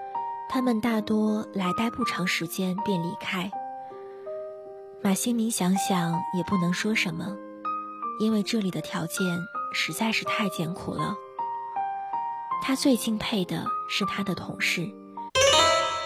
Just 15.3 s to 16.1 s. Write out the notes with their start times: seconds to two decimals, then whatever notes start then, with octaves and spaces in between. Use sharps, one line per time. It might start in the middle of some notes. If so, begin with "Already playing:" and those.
15.35 C5
15.41 C#5
15.47 D5
15.53 D#4
15.59 E4